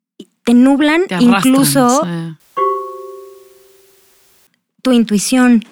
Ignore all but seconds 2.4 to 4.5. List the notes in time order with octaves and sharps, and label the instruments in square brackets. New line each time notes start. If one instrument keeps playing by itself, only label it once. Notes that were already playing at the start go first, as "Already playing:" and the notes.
[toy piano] F#4 G4 C5 C#6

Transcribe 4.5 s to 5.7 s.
tu intuición.